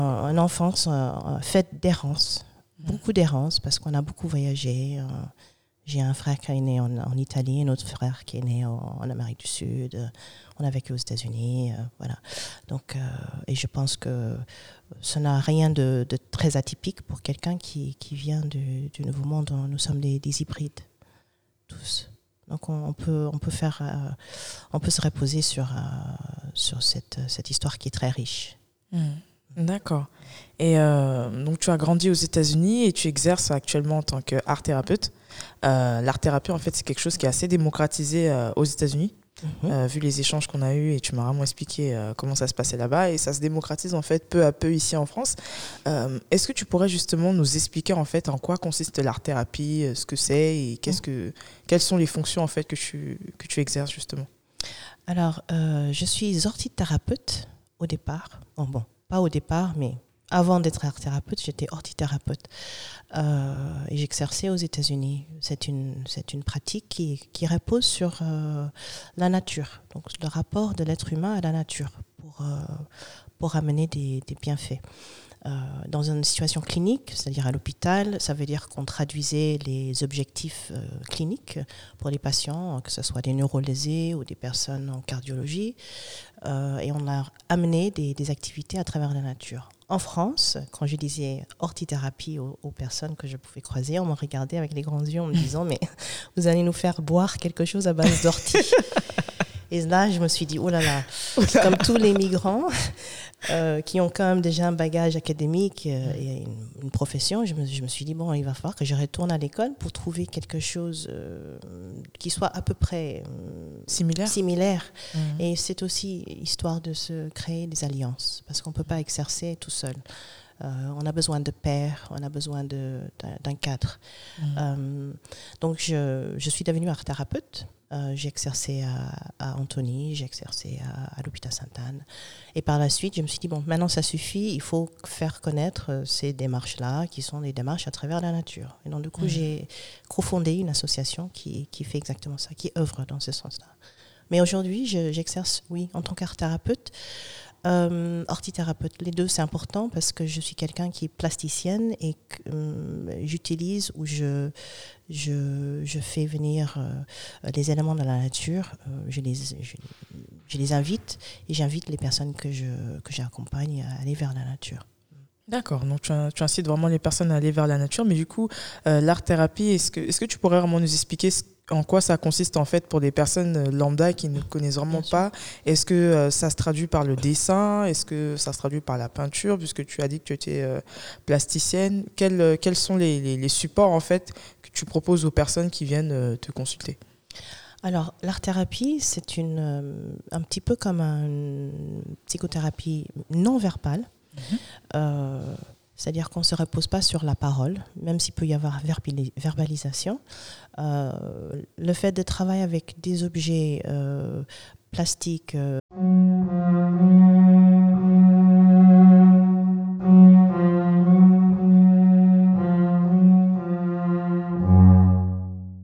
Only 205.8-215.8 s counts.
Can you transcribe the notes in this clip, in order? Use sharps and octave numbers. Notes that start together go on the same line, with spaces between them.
F#3
F3
F#3
F#3
F#3
F3
F#3
F#3
F3
F#3
F3
F#2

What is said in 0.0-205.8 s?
un enfance euh, faite d'errance, beaucoup d'errance, parce qu'on a beaucoup voyagé. Euh, j'ai un frère qui est né en, Italie, un autre frère qui est né en, Amérique du Sud. On a vécu aux États-Unis, voilà. Donc, et je pense que ça n'a rien de, très atypique pour quelqu'un qui, qui, vient du, du, Nouveau Monde. Nous sommes des, des hybrides, tous. Donc on, peut, on, peut faire, on peut se reposer sur, sur cette, cette histoire qui est très riche. Hmm. D'accord. Et euh, donc tu as grandi aux États-Unis et tu exerces actuellement en tant qu'art thérapeute. Euh, l'art thérapie, en fait, c'est quelque chose qui est assez démocratisé euh, aux États-Unis. Mhm. vu les échanges qu'on a eus et tu m'as vraiment expliqué comment ça se passait là-bas et ça se démocratise en fait peu à peu ici en France. Est-ce que tu pourrais justement nous expliquer en fait en quoi consiste l'art thérapie, ce que c'est et qu'est-ce que quelles sont les fonctions en fait que tu que tu exerces justement? Alors, euh, je suis orthithérapeute au départ. Bon, bon, pas au départ, mais avant d'être art thérapeute, j'étais orthithérapeute. Euh, et j'exerçais aux États-Unis. C'est une, c'est une pratique qui, qui repose sur euh, la nature, donc le rapport de l'être humain à la nature pour, euh, pour amener des, des bienfaits. Dans une situation clinique, c'est-à-dire à, l'hôpital, ça veut dire qu'on traduisait les objectifs cliniques pour les patients, que ce soit des neurolésés ou des personnes en cardiologie, et on a amené des, activités à travers la nature. En France, quand je disais orthithérapie aux, aux personnes que je pouvais croiser, on me regardait avec les grands yeux en me disant mais vous allez nous faire boire quelque chose à base d'ortie. Et là, je me suis dit, oh là là, comme tous les migrants euh, qui ont quand même déjà un bagage académique euh, et une, une, profession, je me, je me, suis dit, bon, il va falloir que je retourne à l'école pour trouver quelque chose euh, qui soit à peu près similaire. similaire. Mmh. Et c'est aussi histoire de se créer des alliances, parce qu'on ne peut pas exercer tout seul. Euh, on a besoin de pairs, on a besoin d'un cadre. Mmh. Euh, donc, je, je, suis devenue art thérapeute. Euh, j'ai exercé à, à Antony, j'ai exercé à, à l'hôpital Sainte-Anne. Et par la suite, je me suis dit, bon, maintenant ça suffit, il faut faire connaître ces démarches-là, qui sont des démarches à travers la nature. Et donc, du coup, mmh. j'ai cofondé une association qui, qui fait exactement ça, qui œuvre dans ce sens-là. Mais aujourd'hui, j'exerce, oui, en tant qu'art thérapeute. Euh, orthithérapeute. Les deux, c'est important parce que je suis quelqu'un qui est plasticienne et euh, j'utilise ou je, je, je, fais venir euh, les éléments de la nature. Euh, je, les, je, les invite et j'invite les personnes que je que j'accompagne à aller vers la nature. D'accord, donc tu, tu, incites vraiment les personnes à aller vers la nature, mais du coup, euh, l'art-thérapie, est-ce que, est que tu pourrais vraiment nous expliquer ce, en quoi ça consiste en fait pour des personnes euh, lambda qui ne connaissent vraiment pas? Est-ce que euh, ça se traduit par le dessin? Est-ce que ça se traduit par la peinture? Puisque tu as dit que tu étais euh, plasticienne, quels, quels sont les, les, les, supports en fait que tu proposes aux personnes qui viennent te consulter? Alors, l'art-thérapie, c'est une, un petit peu comme une psychothérapie non verbale. Euh, c'est-à-dire qu'on ne se repose pas sur la parole, même s'il peut y avoir verbalisation. Euh, le fait de travailler avec des objets euh, plastiques